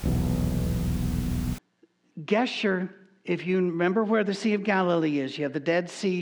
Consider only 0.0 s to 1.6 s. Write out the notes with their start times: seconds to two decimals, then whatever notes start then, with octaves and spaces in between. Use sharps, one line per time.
0.03 D#1 B1 E2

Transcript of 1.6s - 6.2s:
Geshur, if you remember where the Sea of Galilee is, you have the Dead Sea,